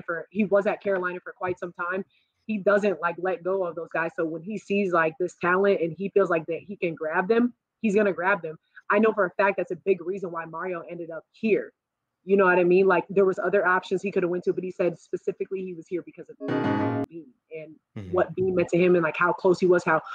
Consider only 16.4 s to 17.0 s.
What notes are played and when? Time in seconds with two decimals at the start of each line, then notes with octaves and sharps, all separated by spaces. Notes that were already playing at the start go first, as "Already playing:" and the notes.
Already playing: C#4 G#4 D#5
16.48 B2 D#3
16.64 G#2 B2
16.80 A#2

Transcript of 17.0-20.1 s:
Beane and Mhm. what Beane meant to him and like how close he was, how